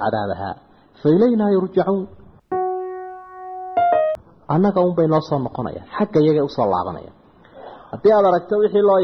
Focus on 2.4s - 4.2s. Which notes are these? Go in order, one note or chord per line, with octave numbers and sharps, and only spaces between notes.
F#4
F5
D#5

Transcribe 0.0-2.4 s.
cadaab ahaa fa ilaynaa yurjacuun.